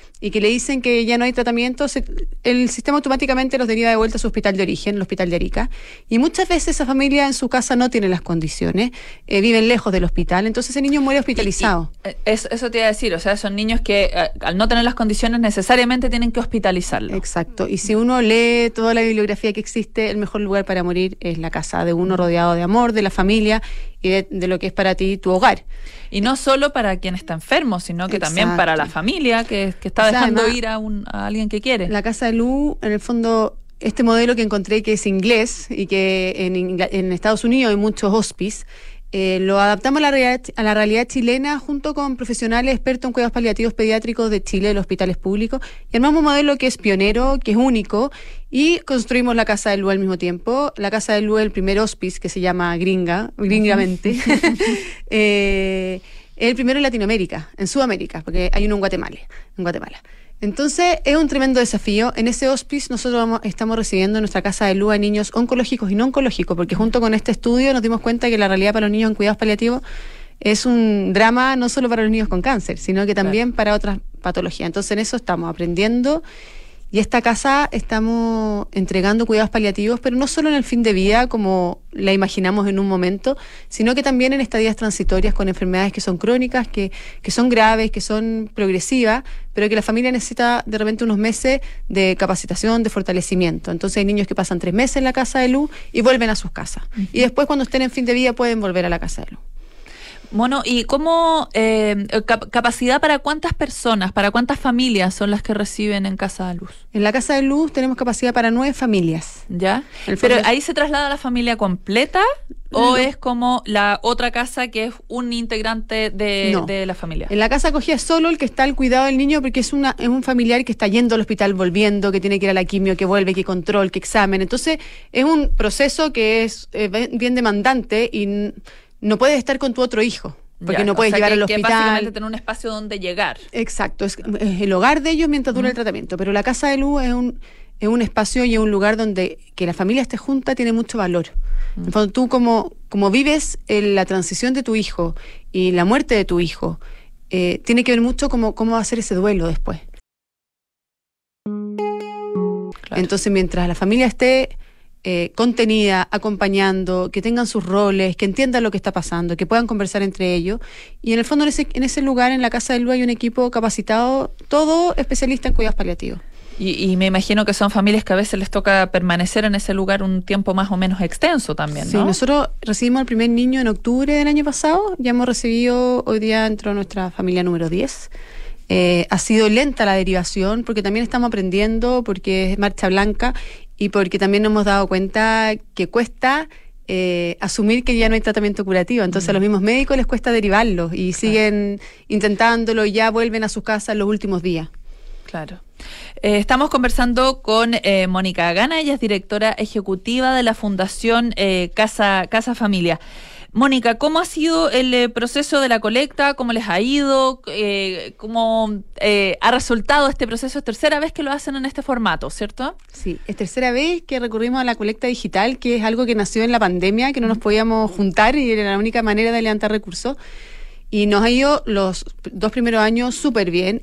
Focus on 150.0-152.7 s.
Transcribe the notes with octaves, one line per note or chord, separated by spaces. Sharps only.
G#3
G#4
G#4
F#3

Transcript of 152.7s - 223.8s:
Entonces, mientras la familia esté eh, contenida, acompañando, que tengan sus roles, que entiendan lo que está pasando, que puedan conversar entre ellos. Y en el fondo, en ese, en ese lugar, en la Casa de Luz, hay un equipo capacitado, todo especialista en cuidados paliativos. Y, y me imagino que son familias que a veces les toca permanecer en ese lugar un tiempo más o menos extenso también, Sí, ¿no? nosotros recibimos al primer niño en octubre del año pasado, ya hemos recibido, hoy día entró nuestra familia número 10. Eh, ha sido lenta la derivación porque también estamos aprendiendo, porque es marcha blanca y porque también nos hemos dado cuenta que cuesta eh, asumir que ya no hay tratamiento curativo. Entonces a los mismos médicos les cuesta derivarlos y siguen intentándolo y ya vuelven a sus casas los últimos días. Claro. Eh, estamos conversando con eh, Mónica Gana, ella es directora ejecutiva de la Fundación eh, Casa, Casa Familia. Mónica, ¿cómo ha sido el eh, proceso de la colecta? ¿Cómo les ha ido? Eh, ¿Cómo eh, ha resultado este proceso? Es tercera vez que lo hacen en este formato, ¿cierto? Sí, es tercera vez que recurrimos a la colecta digital, que es algo que nació en la pandemia, que no nos podíamos juntar y era la única manera de levantar recursos. Y nos ha ido los dos primeros años súper bien.